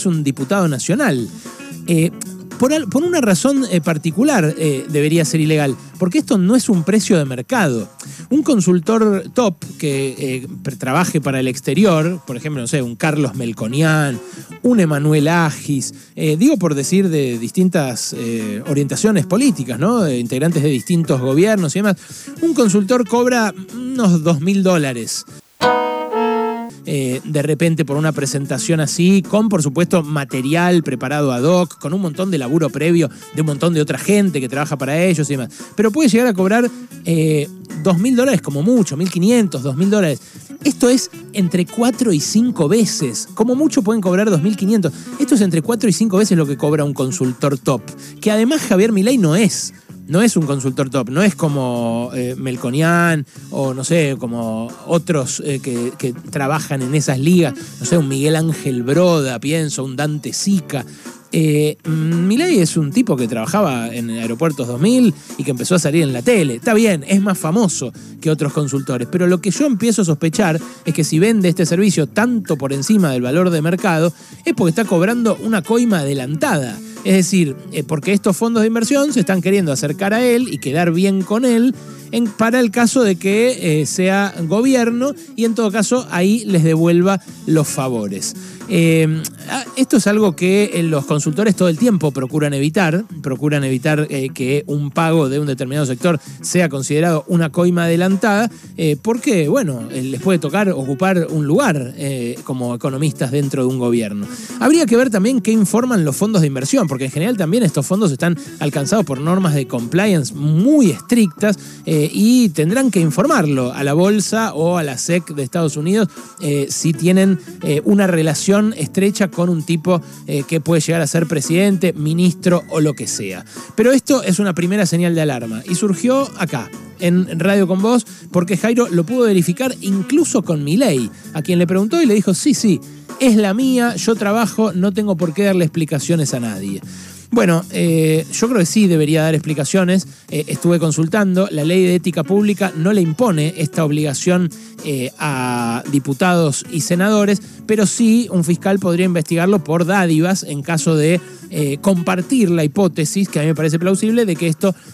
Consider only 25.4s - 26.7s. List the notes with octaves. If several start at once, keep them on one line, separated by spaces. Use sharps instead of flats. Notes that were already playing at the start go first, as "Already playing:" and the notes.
A3 B3 D#4
A#3 A4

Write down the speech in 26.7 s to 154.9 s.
de repente por una presentación así, con por supuesto material preparado ad hoc, con un montón de laburo previo de un montón de otra gente que trabaja para ellos y demás. Pero puede llegar a cobrar dos mil dólares como mucho, 1.500, 2.000 dólares. Esto es entre 4 y 5 veces. Como mucho pueden cobrar 2.500. Esto es entre 4 y 5 veces lo que cobra un consultor top. Que además Javier Milei no es. No es un consultor top, no es como eh, Melconian o no sé, como otros eh, que, que, trabajan en esas ligas, no sé, un Miguel Ángel Broda, pienso, un Dante Sica. Eh, es un tipo que trabajaba en Aeropuertos 2000 y que empezó a salir en la tele. Está bien, es más famoso que otros consultores, pero lo que yo empiezo a sospechar es que si vende este servicio tanto por encima del valor de mercado, es porque está cobrando una coima adelantada. Es decir, eh, porque estos fondos de inversión se están queriendo acercar a él y quedar bien con él para el caso de que eh, sea gobierno y en todo caso ahí les devuelva los favores. Eh, ah, esto es algo que eh, los consultores todo el tiempo procuran evitar, procuran evitar que un pago de un determinado sector sea considerado una coima adelantada, porque, bueno, les puede tocar ocupar un lugar como economistas dentro de un gobierno. Habría que ver también qué informan los fondos de inversión, porque en general también estos fondos están alcanzados por normas de compliance muy estrictas y tendrán que informarlo a la bolsa o a la SEC de Estados Unidos eh, si tienen eh, una relación estrecha con un tipo eh, que puede llegar a ser presidente, ministro o lo que sea. Pero esto es una primera señal de alarma y surgió acá, en Radio con Vos, porque Jairo lo pudo verificar incluso con Milei, a quien le preguntó y le dijo, sí, sí, es la mía, yo trabajo, no tengo por qué darle explicaciones a nadie. Bueno, eh, yo creo que sí debería dar explicaciones. Eh, estuve consultando, la ley de ética pública no le impone esta obligación eh, a diputados y senadores, pero sí un fiscal podría investigarlo por dádivas en caso de compartir la hipótesis, que a mí me parece plausible, de que esto